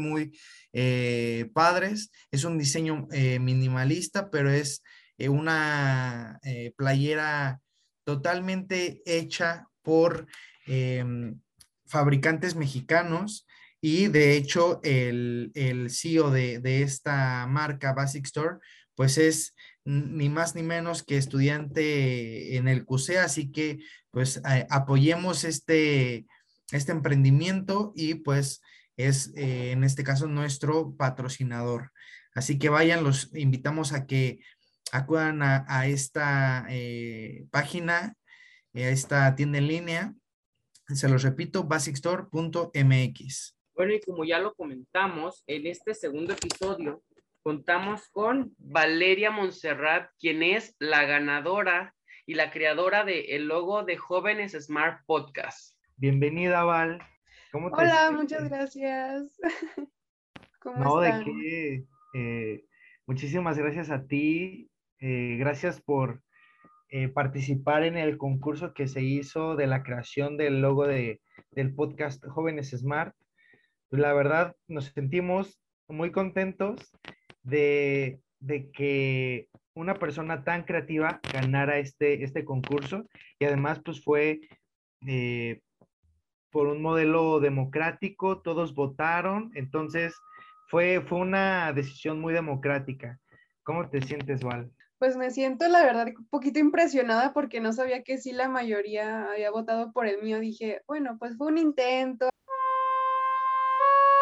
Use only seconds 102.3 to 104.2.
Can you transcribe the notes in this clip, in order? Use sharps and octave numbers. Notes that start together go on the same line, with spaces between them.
C5
C#5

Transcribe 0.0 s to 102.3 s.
muy eh, padres. Es un diseño eh, minimalista, pero es eh, una playera totalmente hecha por em, fabricantes mexicanos. Y de hecho, el, el CEO de, de, esta marca, Basic Store, pues es ni más ni menos que estudiante en el CUSE, así que pues apoyemos este este emprendimiento y pues es eh, en este caso nuestro patrocinador. Así que vayan, los invitamos a que acudan a, esta eh, página, a esta tienda en línea. Se los repito, basicstore.mx. Bueno, y como ya lo comentamos, en este segundo episodio contamos con Valeria Montserrat, quien es la ganadora y la creadora del el logo de Jóvenes Smart Podcast. Bienvenida, Val. ¿Cómo te Hola, muchas gracias. ¿Cómo no, de qué. Eh, muchísimas gracias a ti. Eh, gracias por eh, participar en el concurso que se hizo de la creación del logo de, del podcast Jóvenes Smart. La verdad, nos sentimos muy contentos de, que una persona tan creativa ganara este, este concurso y además pues fue eh, por un modelo democrático, todos votaron, entonces fue, fue una decisión muy democrática. ¿Cómo te sientes, Val? Pues me siento, la verdad, un poquito impresionada porque no sabía que sí la mayoría había votado por el mío. Dije, bueno, pues fue un intento,